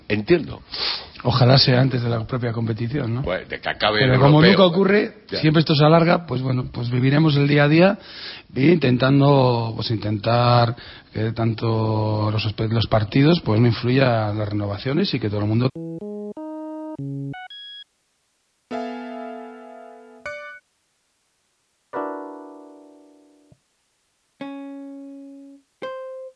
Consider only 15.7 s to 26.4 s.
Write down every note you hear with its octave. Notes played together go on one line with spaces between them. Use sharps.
E3
G#3
D#4
C#3
F#5
G#6
B3 A4 E5 F5 G#5
D5 D6 F#6 C#7
D4 E4 F#4 A#4 B4 D5
C#4
C5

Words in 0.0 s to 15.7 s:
Entiendo. Ojalá sea antes de la propia competición, ¿no? Pues de que acabe Pero como nunca ocurre, siempre esto se alarga, pues bueno, pues viviremos el día a día intentando, pues intentar que tanto los, los partidos pues no influya las renovaciones y que todo el mundo